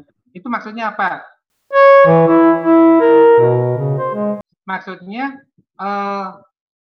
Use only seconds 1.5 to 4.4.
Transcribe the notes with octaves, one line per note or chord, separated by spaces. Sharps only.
C#5
E3
E4
E4
A#4
B2
C#3
C5
G#3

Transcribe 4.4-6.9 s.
Maksudnya eh,